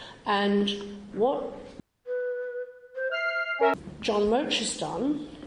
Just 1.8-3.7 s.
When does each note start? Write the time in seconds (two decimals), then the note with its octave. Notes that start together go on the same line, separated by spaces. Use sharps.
2.07 B4
2.96 C5
3.11 E5 F6 C7
3.59 C#4 A#4 E5 G#5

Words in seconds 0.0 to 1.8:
And what